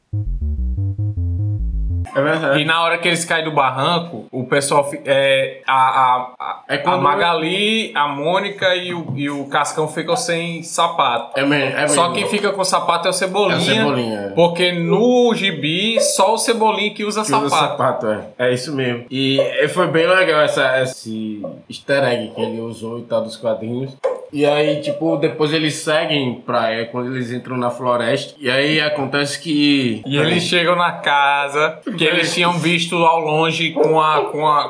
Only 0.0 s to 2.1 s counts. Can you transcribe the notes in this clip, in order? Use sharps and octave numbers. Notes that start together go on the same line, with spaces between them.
G#2
F1
D2
B1
G2
G#2
F2
G#2
A1
G#1
F2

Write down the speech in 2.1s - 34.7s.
É verdade. E na hora que eles caem do barranco, o pessoal. É, a, a, a, É quando- a Magali, a Mônica e o, e o Cascão ficam sem sapato. É, é Só mesmo. quem fica com sapato é o Cebolinha. É o Cebolinha, é. Porque no gibi, só o Cebolinha que usa Que usa sapato. sapato, é. É isso mesmo. E foi bem legal essa, esse easter egg que ele usou e tal dos quadrinhos. E aí, tipo, depois eles seguem pra é, quando eles entram na floresta. E aí acontece que. E eles chegam na casa que eles tinham visto ao longe com a, com a,